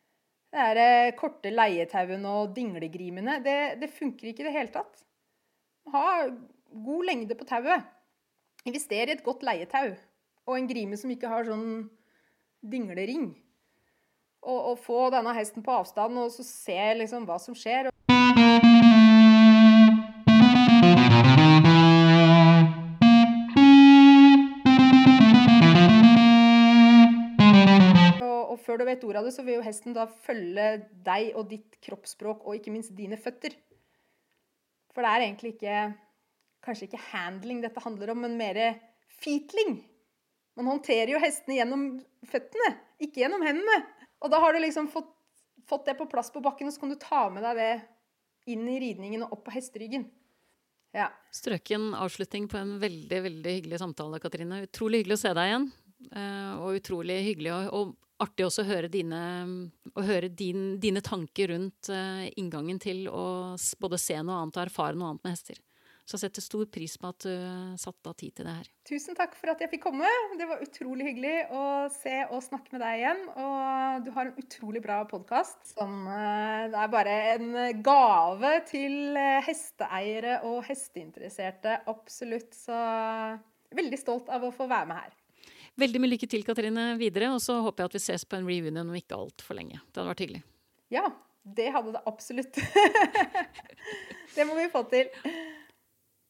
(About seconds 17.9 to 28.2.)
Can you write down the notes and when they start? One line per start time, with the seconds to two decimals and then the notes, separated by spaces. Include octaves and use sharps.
18.09 B3
18.37 A#3
18.64 A#3
18.82 A#3
18.91 A3
20.28 A3
20.42 B3
20.55 B3
20.68 A#3
20.83 F3
20.97 B2
21.10 A#2
21.24 C3
21.37 D#3
21.64 E3
23.02 A#3
23.57 C#4
24.66 C4
24.79 C4
24.93 C4
25.07 C4
25.20 A3
25.34 B3
25.48 A#3
25.62 E3
25.75 F3
25.89 A3
26.03 A#3
26.16 A#3
27.40 G#3
27.53 G3
27.67 G3
27.80 F#3
27.95 F3